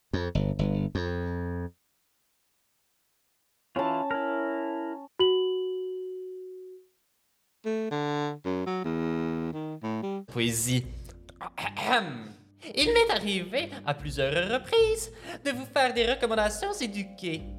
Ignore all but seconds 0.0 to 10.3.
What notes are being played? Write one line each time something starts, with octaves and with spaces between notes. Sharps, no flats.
F2
G1
G1
F2
E3 C#4 E4 F4 A5
E4 A#4
F#4 F#7
A3
D3
F#2
F#3
E2
D#3
A2
G3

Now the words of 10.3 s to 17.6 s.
poésie. Il m'est arrivé, à plusieurs reprises, de vous faire des recommandations éduquées,